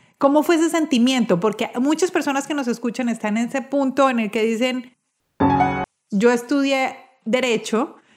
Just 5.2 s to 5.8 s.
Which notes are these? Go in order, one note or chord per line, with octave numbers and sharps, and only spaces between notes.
D#2 C#3 F#3 C#4 A5
G#5
F#5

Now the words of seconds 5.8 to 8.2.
yo estudié derecho,